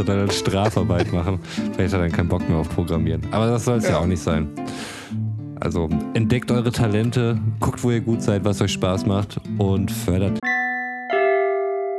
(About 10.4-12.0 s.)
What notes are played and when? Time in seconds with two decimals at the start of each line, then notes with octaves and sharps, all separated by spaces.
10.43 B3 A6 B6
11.10 G4 E5 F5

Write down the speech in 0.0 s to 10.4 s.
dann als Strafarbeit machen. Vielleicht hat er dann keinen Bock mehr auf Programmieren. Aber das soll es ja. Ja. auch nicht sein. Also entdeckt eure Talente, guckt, wo ihr gut seid, was euch Spaß macht und fördert